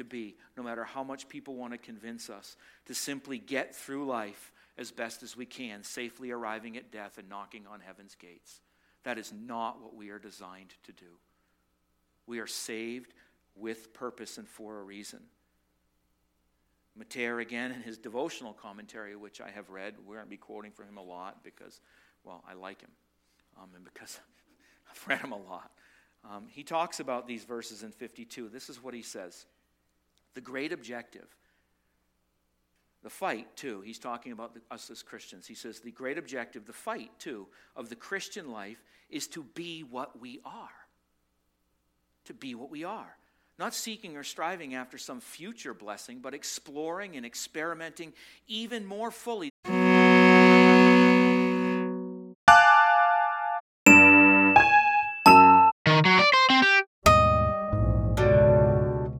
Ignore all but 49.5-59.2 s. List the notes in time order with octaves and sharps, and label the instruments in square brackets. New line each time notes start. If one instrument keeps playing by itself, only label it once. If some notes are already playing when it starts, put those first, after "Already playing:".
[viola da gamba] F#3 B3
[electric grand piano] F5 G#5 A5 D6 F#6
[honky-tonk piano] G2 D7 [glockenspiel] E7
[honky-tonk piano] G#5 G#6
[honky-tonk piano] F#2 E6 E7 [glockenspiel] A5
[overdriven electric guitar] D#3
F#3
D5
C5
C4
G4
[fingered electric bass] D#2 G#2 B2 [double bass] G3 [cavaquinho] D#5
[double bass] A#1 E2 [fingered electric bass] G#2
[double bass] C#2 B2 [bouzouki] D3 F#3 G3